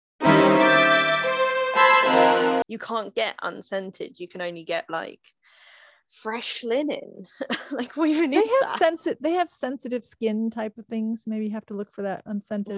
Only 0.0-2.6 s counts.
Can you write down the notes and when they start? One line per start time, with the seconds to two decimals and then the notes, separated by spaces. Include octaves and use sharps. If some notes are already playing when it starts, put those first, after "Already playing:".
0.22 D#3 G3 C4 C#4 D#4 E4
0.59 E5 D6 E6 G6 A6
1.24 C5
1.75 C5 A5 B5 C6 E6 G#6
2.05 D#3 F3 C4 A#4 F#6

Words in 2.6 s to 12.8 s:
You can't get unscented. You can only get like fresh linen like what even They is have that sensitive they have sensitive skin type of things. Maybe you have to look for that unscented.